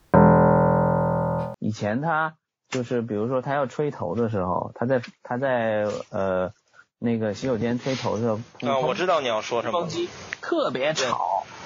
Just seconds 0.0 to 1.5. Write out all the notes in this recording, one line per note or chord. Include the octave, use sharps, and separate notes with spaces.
E1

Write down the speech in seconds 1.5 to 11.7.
以前他就是比如说他要吹头的时候，他在他在呃那个洗手间吹头的时候，啊，我知道你要说什么风。机特别吵，